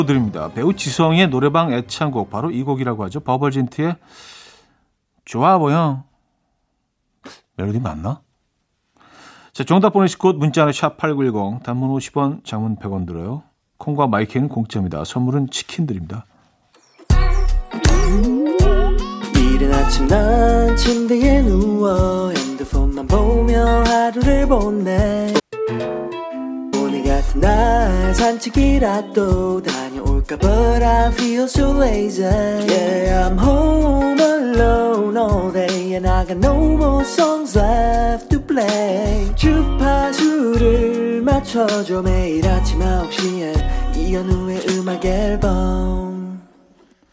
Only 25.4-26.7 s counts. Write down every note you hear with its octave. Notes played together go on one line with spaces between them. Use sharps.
A4
A#2 A3 F4
D2 B3 D#5
E4
C4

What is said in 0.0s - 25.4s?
드립니다. 배우 지성의 노래방 애창곡 바로 이 곡이라고 하죠. 버벌진트의 좋아 보여. 멜로디 맞나? 자, 정답 보내실 곳 문자는 샵8910 단문 50원, 장문 100원 들어요. 콩과 마이크는 공짜입니다. 선물은 치킨 드립니다. 이른 아침 난 침대에 누워 핸드폰만 보며 하루를 보내